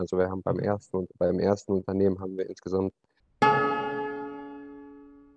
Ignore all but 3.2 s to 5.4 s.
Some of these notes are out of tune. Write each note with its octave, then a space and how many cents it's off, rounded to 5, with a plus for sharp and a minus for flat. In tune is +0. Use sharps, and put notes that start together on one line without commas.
C#4 +45 G#4 +45 F5 +5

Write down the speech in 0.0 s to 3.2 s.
Also wir haben beim ersten, beim ersten Unternehmen haben wir insgesamt